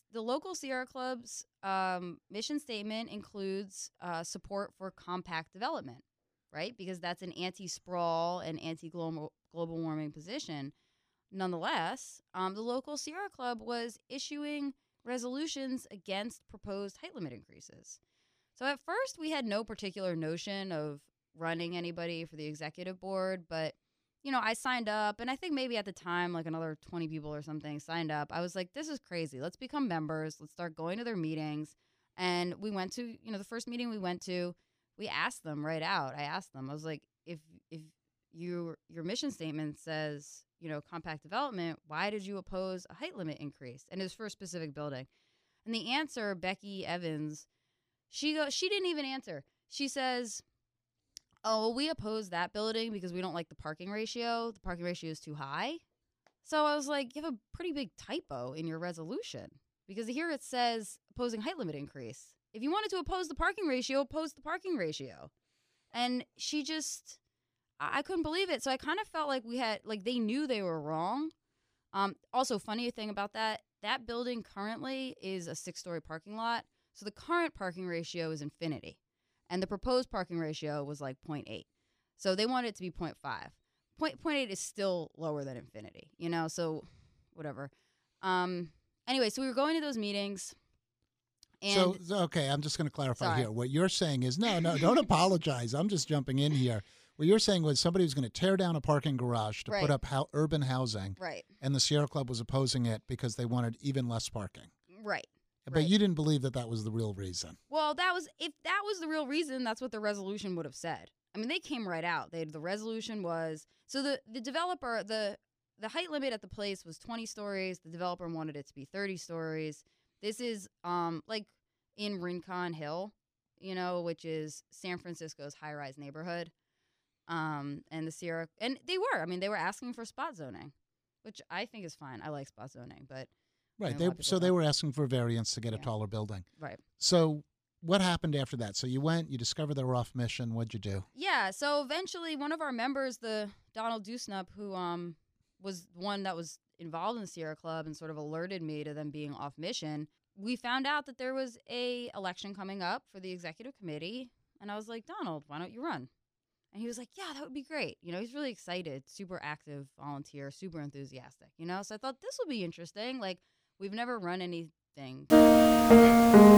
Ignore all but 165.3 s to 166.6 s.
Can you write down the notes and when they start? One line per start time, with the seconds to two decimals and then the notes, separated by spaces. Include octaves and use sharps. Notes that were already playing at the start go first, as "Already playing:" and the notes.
Already playing: A#3 D#4
165.91 A#3
166.34 G#3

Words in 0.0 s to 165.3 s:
the local Sierra Club's um, mission statement includes uh, support for compact development, right? Because that's an anti sprawl and anti global warming position. Nonetheless, um, the local Sierra Club was issuing resolutions against proposed height limit increases. So at first, we had no particular notion of running anybody for the executive board, but you know, I signed up, and I think maybe at the time, like another 20 people or something signed up. I was like, this is crazy. Let's become members. Let's start going to their meetings. And we went to, you know, the first meeting we went to, we asked them right out. I asked them, I was like, if, if, your your mission statement says you know compact development why did you oppose a height limit increase? And it's for a specific building. And the answer becky evans she goes she didn't even answer. She says oh we oppose that building because we don't like the parking ratio. The parking ratio is too high. So i was like you have a pretty big typo in your resolution because here it says opposing height limit increase. If you wanted to oppose the parking ratio oppose the parking ratio. And she just I couldn't believe it. So I kind of felt like we had like they knew they were wrong. Um, also, funny thing about that, that building currently is a six-story parking lot. So the current parking ratio is infinity, and the proposed parking ratio was like 0.8. So they wanted it to be 0.5. Point, 0.8 is still lower than infinity, you know. So whatever. Um, anyway, so we were going to those meetings. And so okay, I'm just going to clarify sorry. here. What you're saying is no, no, don't apologize. I'm just jumping in here. What you're saying was somebody was going to tear down a parking garage to right. put up ho- urban housing, right? And the Sierra Club was opposing it because they wanted even less parking, right? But right. you didn't believe that that was the real reason. Well, that was if that was the real reason, that's what the resolution would have said. I mean, they came right out. They the resolution was so the the developer the the height limit at the place was 20 stories. The developer wanted it to be 30 stories. This is um like in Rincon Hill, you know, which is San Francisco's high rise neighborhood um, and the Sierra, and they were. I mean, they were asking for spot zoning, which I think is fine. I like spot zoning, but right. They, so they were asking for variance to get yeah. a taller building. Right. So what happened after that? So you went, you discovered they were off mission. What'd you do? Yeah. So eventually, one of our members, the Donald Dewsnup, who um was one that was involved in the Sierra Club and sort of alerted me to them being off mission. We found out that there was a election coming up for the executive committee, and I was like, Donald, why don't you run? And he was like, Yeah, that would be great. You know, he's really excited, super active volunteer, super enthusiastic, you know? So I thought this will be interesting. Like, we've never run anything